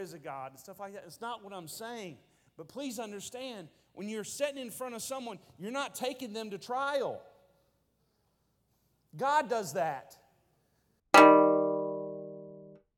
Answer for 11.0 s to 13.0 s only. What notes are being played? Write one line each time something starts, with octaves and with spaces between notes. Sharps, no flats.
D#3 G3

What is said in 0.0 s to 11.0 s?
is a God and stuff like that? It's not what I'm saying. But please understand, when you're sitting in front of someone, you're not taking them to trial. God does that.